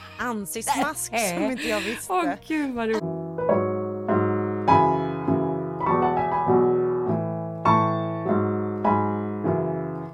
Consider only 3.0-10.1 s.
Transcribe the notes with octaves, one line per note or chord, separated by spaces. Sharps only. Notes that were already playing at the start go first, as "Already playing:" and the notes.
Already playing: F#2 E3
B4
G#2 F#3 C#5
G#2 F#3
F#2 C#3 E3 G#5 B5
F#2 C#3 E3
B5
E2 B2 F#3 A5 C#6
F#5 A5
E5 G#5
G#5 B5
E2 B2 F#3
A2 E3
A2 E3 A5 C#6
G#2 F#3
G#2 F#3 G#5 B5
F#2 C#3 E3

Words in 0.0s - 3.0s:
ansiktsmask som inte jag visste. Åh gud vad roligt.